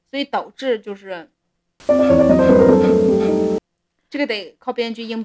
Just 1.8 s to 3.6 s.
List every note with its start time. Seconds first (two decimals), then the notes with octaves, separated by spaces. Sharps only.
1.89 C4 D5
1.99 D5
2.09 E2 C#5
2.19 D5
2.29 F#3 D#5
2.39 C5
2.49 G2 B4
2.59 A#4
2.68 F#3 A4
2.88 A3
3.08 G3
3.28 D#4